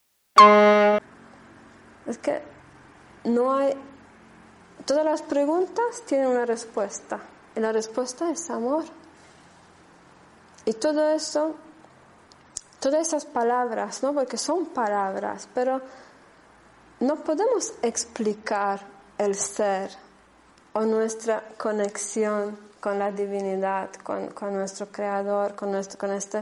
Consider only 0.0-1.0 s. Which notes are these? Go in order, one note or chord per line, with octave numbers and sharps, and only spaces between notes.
G#3 C6